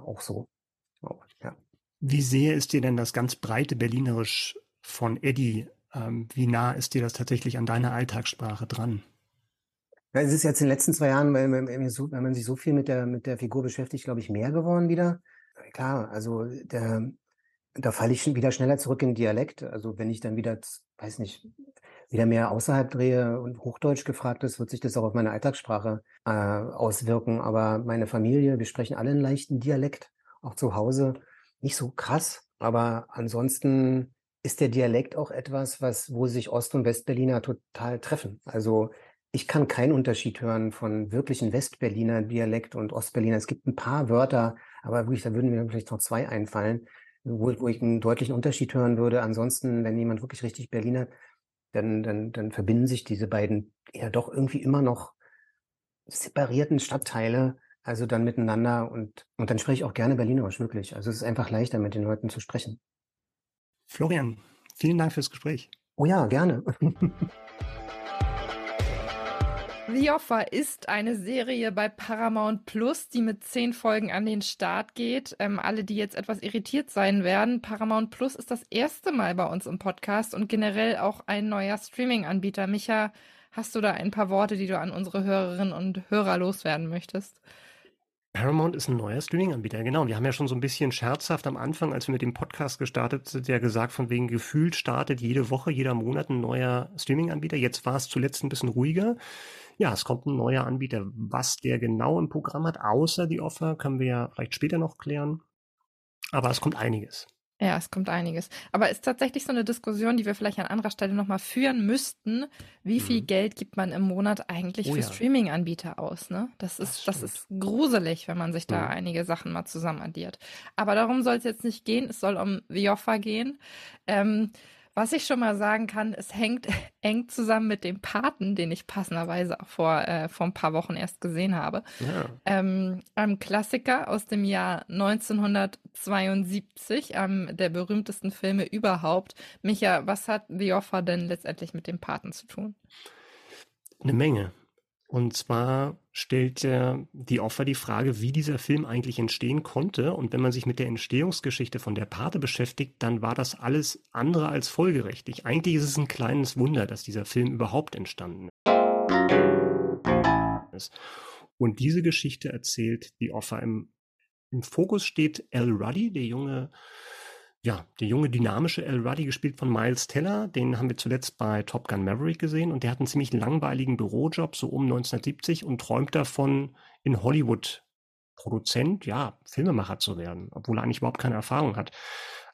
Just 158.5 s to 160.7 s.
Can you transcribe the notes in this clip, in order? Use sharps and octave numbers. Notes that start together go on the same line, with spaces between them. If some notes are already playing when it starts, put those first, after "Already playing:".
G#3 A#3 C4 F4 E5
F#2 F4 A#5
G2 C#3 E3 F#3
A#1 D#2 F3
A1 E4 G#5 A5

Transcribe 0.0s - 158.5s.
auch so. Oh, ja. Wie sehr ist dir denn das ganz breite Berlinerisch von Eddie. Ähm, wie nah ist dir das tatsächlich an deiner Alltagssprache dran? Ja, es ist jetzt in den letzten zwei Jahren, weil man, wenn man sich so viel mit der, mit der Figur beschäftigt, glaube ich, mehr geworden wieder. Klar, also der, da falle ich wieder schneller zurück in Dialekt. Also wenn ich dann wieder, weiß nicht, wieder mehr außerhalb drehe und Hochdeutsch gefragt ist, wird sich das auch auf meine Alltagssprache äh, auswirken. Aber meine Familie, wir sprechen alle einen leichten Dialekt, auch zu Hause. Nicht so krass, aber ansonsten ist der Dialekt auch etwas, was, wo sich Ost- und Westberliner total treffen. Also ich kann keinen Unterschied hören von wirklichen Westberliner Dialekt und Ostberliner. Es gibt ein paar Wörter, aber wirklich, da würden mir vielleicht noch zwei einfallen, wo, wo ich einen deutlichen Unterschied hören würde. Ansonsten, wenn jemand wirklich richtig Berliner, dann, dann, dann verbinden sich diese beiden ja doch irgendwie immer noch separierten Stadtteile, also dann miteinander und, und dann spreche ich auch gerne Berlinerisch, wirklich. Also es ist einfach leichter, mit den Leuten zu sprechen. Florian, vielen Dank fürs Gespräch. Oh ja, gerne. The Offer ist eine Serie bei Paramount Plus, die mit zehn Folgen an den Start geht. Ähm, alle, die jetzt etwas irritiert sein werden, Paramount Plus ist das erste Mal bei uns im Podcast und generell auch ein neuer Streaming-Anbieter. Micha, hast du da ein paar Worte, die du an unsere Hörerinnen und Hörer loswerden möchtest? Paramount ist ein neuer Streaming-Anbieter, genau. Wir haben ja schon so ein bisschen scherzhaft am Anfang, als wir mit dem Podcast gestartet sind, ja gesagt, von wegen gefühlt startet jede Woche, jeder Monat ein neuer Streaming-Anbieter. Jetzt war es zuletzt ein bisschen ruhiger. Ja, es kommt ein neuer Anbieter. Was der genau im Programm hat, außer die Offer, können wir ja vielleicht später noch klären. Aber es kommt einiges. Ja, es kommt einiges. Aber es ist tatsächlich so eine Diskussion, die wir vielleicht an anderer Stelle nochmal führen müssten. Wie viel mhm. Geld gibt man im Monat eigentlich oh, für ja. Streaming-Anbieter aus? Ne? Das, ist, das, das ist gruselig, wenn man sich da mhm. einige Sachen mal zusammen addiert. Aber darum soll es jetzt nicht gehen. Es soll um The Offer gehen. Ähm, was ich schon mal sagen kann, es hängt eng zusammen mit dem Paten, den ich passenderweise auch vor, äh, vor ein paar Wochen erst gesehen habe. Ja. Ähm, einem Klassiker aus dem Jahr 1972, einem der berühmtesten Filme überhaupt. Micha, was hat The Offer denn letztendlich mit dem Paten zu tun? Eine Menge. Und zwar stellt er die Offer die Frage, wie dieser Film eigentlich entstehen konnte. Und wenn man sich mit der Entstehungsgeschichte von der Pate beschäftigt, dann war das alles andere als folgerechtig. Eigentlich ist es ein kleines Wunder, dass dieser Film überhaupt entstanden